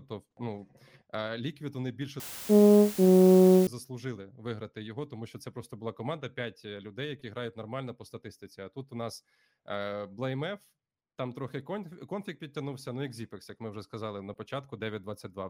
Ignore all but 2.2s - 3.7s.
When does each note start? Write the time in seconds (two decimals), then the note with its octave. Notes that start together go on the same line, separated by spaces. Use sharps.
2.50 G#3
2.99 F#3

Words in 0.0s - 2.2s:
то ну Ліквід вони більше